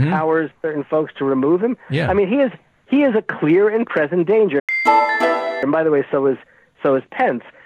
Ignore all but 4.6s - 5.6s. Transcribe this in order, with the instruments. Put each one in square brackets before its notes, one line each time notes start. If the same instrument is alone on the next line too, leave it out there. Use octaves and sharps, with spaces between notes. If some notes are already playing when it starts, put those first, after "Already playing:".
[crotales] C7
[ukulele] E4 A4 D5 A5 [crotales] C7
[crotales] A6
[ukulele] E4 G4 B4 E5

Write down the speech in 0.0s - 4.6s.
empowers certain folks to remove him? Yeah. I mean, he is he is a clear and present danger.